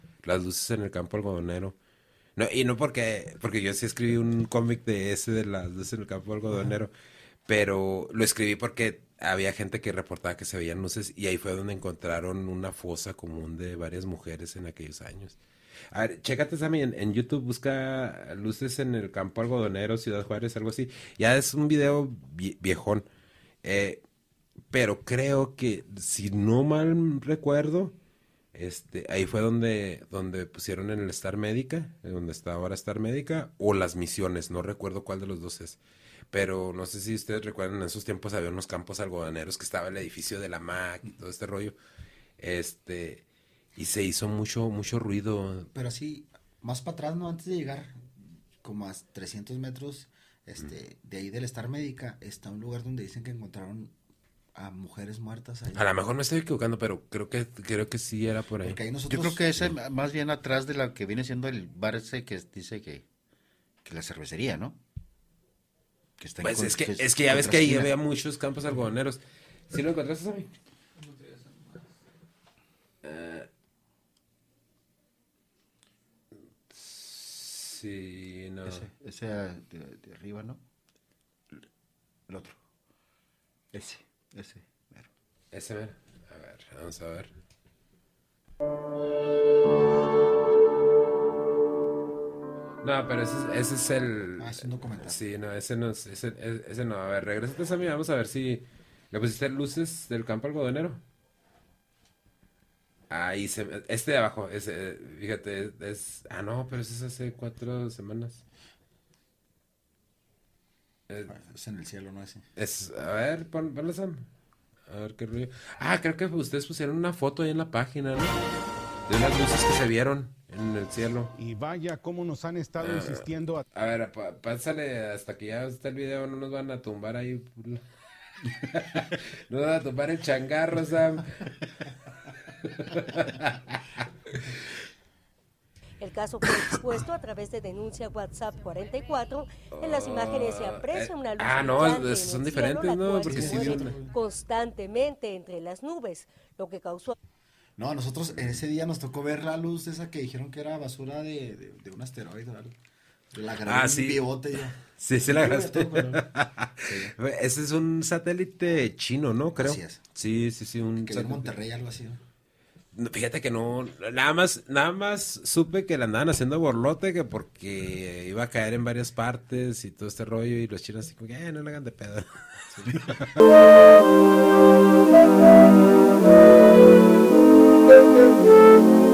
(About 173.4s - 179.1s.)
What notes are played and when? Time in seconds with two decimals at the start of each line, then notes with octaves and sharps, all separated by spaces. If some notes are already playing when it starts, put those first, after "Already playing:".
Already playing: A3 D#4 A4 C5
173.48 D#5
174.03 G3 D#4 G4 C5
175.12 G3 B3 D#4 E5
175.40 E5
176.22 F#3 A3 E4 B4 D#5
177.32 A3 C4 D#4
177.88 C5
178.15 B4
178.42 F#3 A3 C4 D#4 A4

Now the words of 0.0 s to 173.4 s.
las luces en el campo algodonero. No, y no porque, porque yo sí escribí un cómic de ese de las luces en el campo algodonero, pero lo escribí porque había gente que reportaba que se veían luces y ahí fue donde encontraron una fosa común de varias mujeres en aquellos años. A ver, chécate, Sammy, en, YouTube busca luces en el campo algodonero, Ciudad Juárez, algo así. Ya es un video viejón. Eh, pero creo que, si no mal recuerdo, este, ahí fue donde, donde pusieron en el Star Médica, donde está ahora Star Médica, o las misiones, no recuerdo cuál de los dos es. Pero no sé si ustedes recuerdan, en esos tiempos había unos campos algodoneros que estaba el edificio de la MAC y todo este rollo. Este, y se hizo mucho, mucho ruido. Pero así, más para atrás, ¿no? Antes de llegar, como a 300 metros, este, de ahí del Star Médica, está un lugar donde dicen que encontraron a mujeres muertas ahí. A lo mejor me estoy equivocando, pero creo que creo que sí era por ahí. Yo creo que es más bien atrás de la que viene siendo el bar ese que dice que, que la cervecería, ¿no? Que está pues es que, es que ya ves que ahí había muchos campos algodoneros. ¿Sí lo encontraste, mí? Sí, no. Ese, ese de, de, arriba, ¿no? El otro. Ese, ese, mero. Ese, ver. A ver, vamos a ver. No, pero ese, ese es el. Ah, es un documental. Sí, no, ese no, ese, ese no. A ver, regresa a mí, vamos a ver si. ¿Le pusiste luces del campo algodonero? Ahí se, este de abajo, ese, fíjate, es, ah no, pero ese es hace cuatro semanas. es en el cielo, no ese. Es, a ver, pon, ponlo Sam. A ver qué rollo. Ah, creo que ustedes pusieron una foto ahí en la página, ¿no? De unas luces que se vieron en el cielo. Y vaya cómo nos han estado ah, insistiendo. A, a ver, pásale hasta que ya esté el video, no nos van a tumbar ahí. no nos van a tumbar el changarro, Sam. El caso fue expuesto a través de denuncia WhatsApp 44. En las imágenes se aprecia una luz ah, no, son diferentes, ¿no? Porque sí, constantemente entre las nubes, lo que causó... No, nosotros en ese día nos tocó ver la luz esa que dijeron que era basura de, de, un asteroide, La gran ah, sí. Sí, sí la grabaste. Ese es un satélite chino, ¿no? Creo. Así es. Sí, sí, sí. Un que en Monterrey, algo así. Fíjate que no, nada más, nada más supe que le andaban haciendo borlote que porque iba a caer en varias partes y todo este rollo y los chinos así como que, eh, no le hagan de pedo.